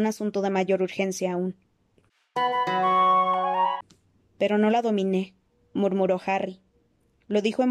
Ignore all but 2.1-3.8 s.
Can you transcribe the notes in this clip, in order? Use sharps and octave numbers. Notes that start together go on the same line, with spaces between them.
B3 B5
B5
F#3 B5
C#6
F#5
G#5
A#5
B5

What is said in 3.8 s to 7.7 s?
Pero no la dominé, murmuró Harry. Lo dijo en